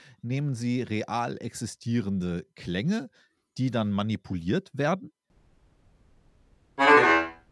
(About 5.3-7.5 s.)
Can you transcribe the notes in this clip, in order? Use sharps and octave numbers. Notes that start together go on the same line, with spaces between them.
C#3
D3
B2
E2